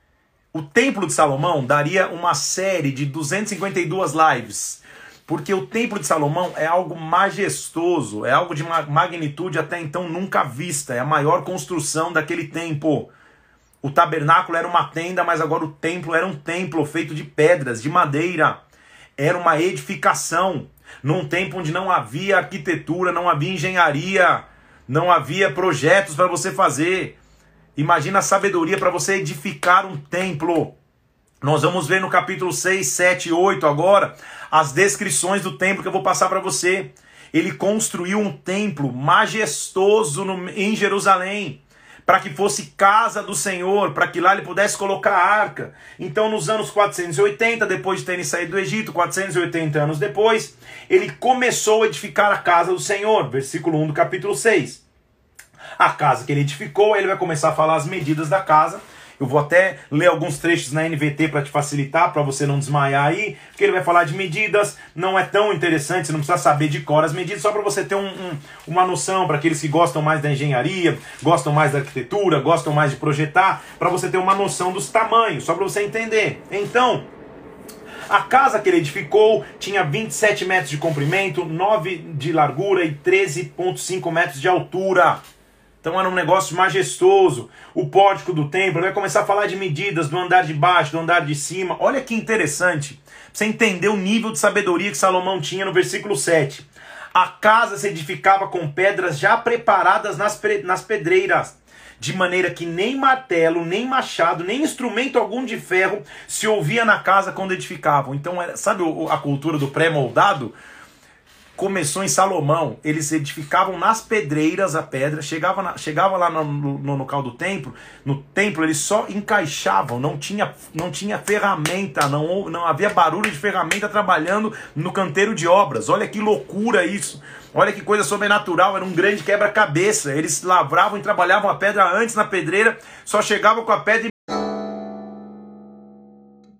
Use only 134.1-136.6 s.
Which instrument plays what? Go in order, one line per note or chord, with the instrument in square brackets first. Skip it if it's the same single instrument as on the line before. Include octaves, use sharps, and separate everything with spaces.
[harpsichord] C#2 D4 E4 F#4 G4 A4